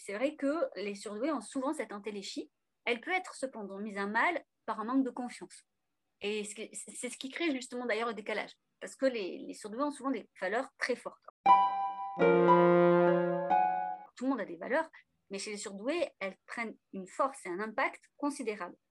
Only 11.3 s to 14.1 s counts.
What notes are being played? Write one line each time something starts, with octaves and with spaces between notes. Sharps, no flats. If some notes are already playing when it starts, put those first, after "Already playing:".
G5 B5
F3 C#4 A#4 C5
B5
C#5
F#5 G#5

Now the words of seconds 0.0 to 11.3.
C'est vrai que les surdoués ont souvent cette antéléchie. Elle peut être cependant mise à mal par un manque de confiance. Et c'est ce qui crée justement d'ailleurs le décalage. Parce que les, les, surdoués ont souvent des valeurs très fortes.